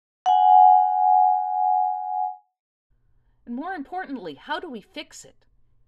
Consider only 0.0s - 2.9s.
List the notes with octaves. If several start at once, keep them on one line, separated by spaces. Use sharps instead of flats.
F#5 G#5